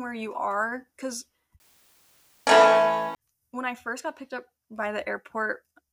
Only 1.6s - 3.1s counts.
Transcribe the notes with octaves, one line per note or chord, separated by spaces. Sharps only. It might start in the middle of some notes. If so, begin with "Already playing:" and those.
E3 A3 C#4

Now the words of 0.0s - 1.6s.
where you are, because